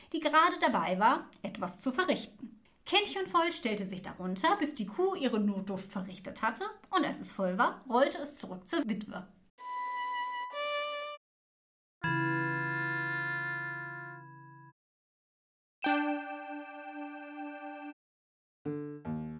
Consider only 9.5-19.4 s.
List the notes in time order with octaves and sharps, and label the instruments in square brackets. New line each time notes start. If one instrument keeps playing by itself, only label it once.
[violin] B5
D5
[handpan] C#3 E3 [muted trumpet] F4 [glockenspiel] B5 G#6 E7
[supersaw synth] D4 G5 E7
[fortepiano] D3
D#2